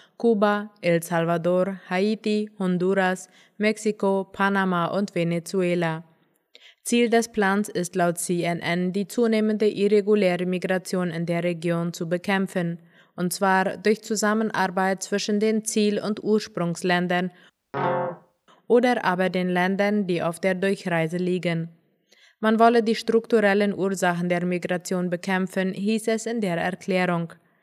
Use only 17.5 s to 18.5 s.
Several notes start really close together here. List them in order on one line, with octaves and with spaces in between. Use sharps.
C#3 F#3 A3 F3